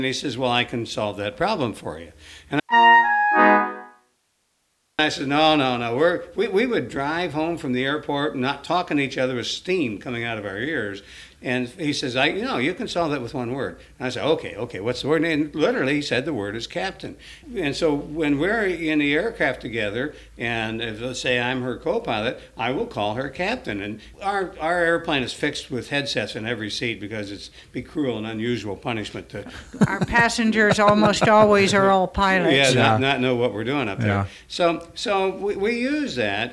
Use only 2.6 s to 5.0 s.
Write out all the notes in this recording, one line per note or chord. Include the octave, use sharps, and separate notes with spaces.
A#3 F4 A#5
G#5
G#3 B3 D#4 F#4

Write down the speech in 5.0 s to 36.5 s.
I said, "No, no, no. We're we, we would drive home from the airport, not talking to each other with steam coming out of our ears." And he says, "I, you know, you can solve that with one word." And I said, "Okay, okay. What's the word?" And literally, he said the word is captain. And so when we're in the aircraft together, and if, let's say I'm her co-pilot, I will call her captain. And our our airplane is fixed with headsets in every seat because it's be cruel and unusual punishment to Our passengers almost always are all pilots. yeah, Yeah. Not, not know what we're doing up there. Yeah. So so we, we use that